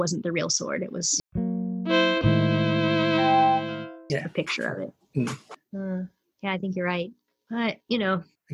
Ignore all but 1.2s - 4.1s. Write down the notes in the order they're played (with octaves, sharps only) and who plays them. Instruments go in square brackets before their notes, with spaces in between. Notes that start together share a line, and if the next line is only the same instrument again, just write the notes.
[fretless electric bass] F#3 A#3
[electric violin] E4 C5
[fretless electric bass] A2 D#3 G#3 [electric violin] E4 C5
[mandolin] G5 A#5 C6
F5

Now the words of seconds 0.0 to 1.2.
wasn't the real sword. It was